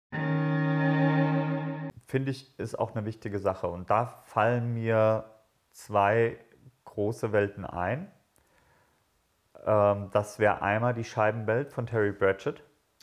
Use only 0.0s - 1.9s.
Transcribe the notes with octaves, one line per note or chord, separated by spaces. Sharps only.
D#3 C#4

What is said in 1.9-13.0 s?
finde ich, ist auch eine wichtige Sache. Und da fallen mir zwei große Welten ein. Ähm, das wäre einmal die Scheibenwelt von Terry Pratchett,